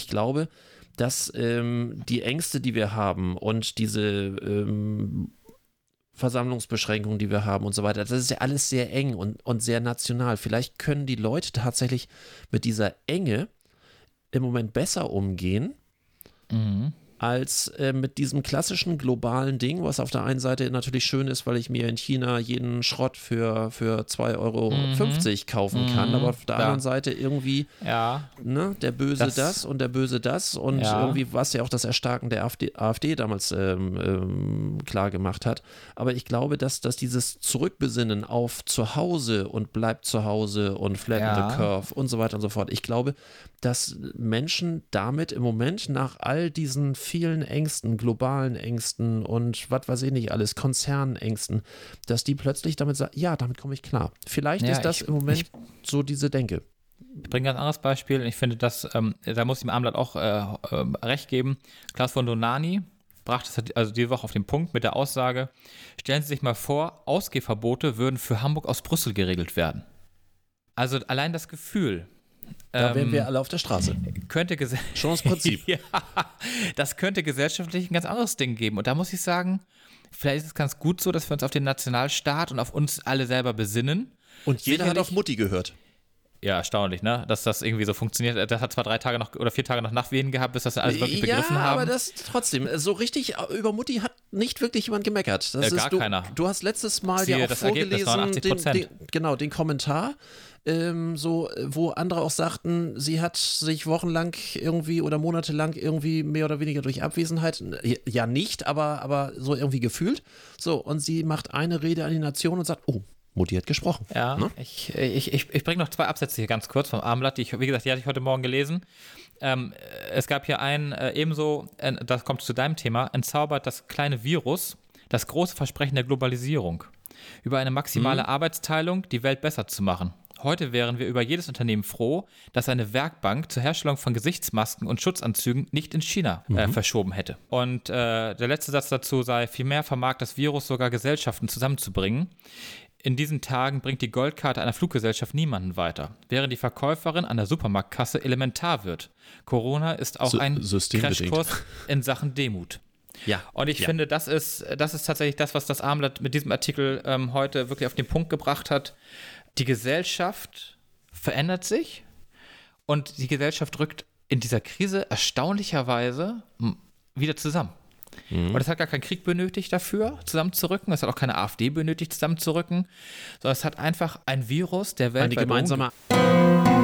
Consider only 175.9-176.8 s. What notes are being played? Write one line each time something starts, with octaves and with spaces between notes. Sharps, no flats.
F3 B3
B3 C4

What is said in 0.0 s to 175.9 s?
ich glaube, dass ähm, die Ängste, die wir haben und diese ähm, Versammlungsbeschränkungen, die wir haben und so weiter, das ist ja alles sehr eng und, und sehr national. Vielleicht können die Leute tatsächlich mit dieser Enge im Moment besser umgehen als äh, mit diesem klassischen globalen Ding, was auf der einen Seite natürlich schön ist, weil ich mir in China jeden Schrott für, für 2,50 Euro kaufen kann, aber auf der Klar. anderen Seite irgendwie Ja. ne, der Böse das, Das- und der Böse das und Ja. irgendwie, was ja auch das Erstarken der AfD, AfD damals ähm, ähm, klar gemacht hat. Aber ich glaube, dass, dass dieses Zurückbesinnen auf zu Hause und bleibt zu Hause und flatten Ja. the curve und so weiter und so fort, ich glaube, dass Menschen damit im Moment nach all diesen vielen Ängsten, globalen Ängsten und was weiß ich nicht alles, Konzernängsten, dass die plötzlich damit sagen, ja, damit komme ich klar. Vielleicht Ja, ist das ich- im Moment ich- so diese Denke. Ich bringe ein ganz anderes Beispiel. Ich finde, das, ähm, da muss ich dem Abendblatt auch äh, ähm, recht geben. Klaus von Donani brachte es also diese Woche auf den Punkt mit der Aussage, stellen Sie sich mal vor, Ausgehverbote würden für Hamburg aus Brüssel geregelt werden. Also allein das Gefühl. Da wären ähm, wir alle auf der Straße. könnte gese- Schon das Prinzip. ja, das könnte gesellschaftlich ein ganz anderes Ding geben. Und da muss ich sagen, vielleicht ist es ganz gut so, dass wir uns auf den Nationalstaat und auf uns alle selber besinnen. Und jeder hat Sicherlich- auf Mutti gehört. Ja, erstaunlich, ne? Dass das irgendwie so funktioniert. Das hat zwar drei Tage noch oder vier Tage noch Nachwehen gehabt, bis das alles wirklich begriffen ja, haben. aber das trotzdem, so richtig über Mutti hat nicht wirklich jemand gemeckert. Das Äh, gar ist, du, keiner. Du hast letztes Mal Siehe ja auch das Ergebnis, vorgelesen, den, 89%. den, genau, den Kommentar, ähm, so, wo andere auch sagten, sie hat sich wochenlang irgendwie oder monatelang irgendwie mehr oder weniger durch Abwesenheit, ja nicht, aber, aber so irgendwie gefühlt. So, und sie macht eine Rede an die Nation und sagt, oh, Mutti hat gesprochen. Ja, Ne? ich, ich, ich, ich bringe noch zwei Absätze hier ganz kurz vom Abendblatt, die ich, wie gesagt, die hatte ich heute Morgen gelesen. Ähm, es gab hier einen, äh, ebenso, äh, das kommt zu deinem Thema, entzaubert das kleine Virus, das große Versprechen der Globalisierung. Über eine maximale Arbeitsteilung die Welt besser zu machen. Heute wären wir über jedes Unternehmen froh, das eine Werkbank zur Herstellung von Gesichtsmasken und Schutzanzügen nicht in China äh, verschoben hätte. Und äh, der letzte Satz dazu sei, vielmehr vermag das Virus sogar Gesellschaften zusammenzubringen. In diesen Tagen bringt die Goldkarte einer Fluggesellschaft niemanden weiter, während die Verkäuferin an der Supermarktkasse elementar wird. Corona ist auch ein. Crashkurs in Sachen Demut. Ja. Und ich ja. finde, das ist, das ist tatsächlich das, was das Abendblatt mit diesem Artikel ähm, heute wirklich auf den Punkt gebracht hat. Die Gesellschaft verändert sich und die Gesellschaft rückt in dieser Krise erstaunlicherweise wieder zusammen. Und es hat gar keinen Krieg benötigt dafür, zusammenzurücken. Es hat auch keine AfD benötigt, zusammenzurücken. Sondern es hat einfach ein Virus, der weltweit Eine gemeinsame